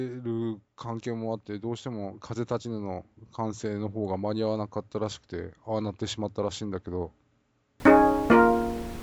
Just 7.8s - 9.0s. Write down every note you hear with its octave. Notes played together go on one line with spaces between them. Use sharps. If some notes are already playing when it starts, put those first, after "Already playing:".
C#4 D#4 G#4
A#3 F4 A#4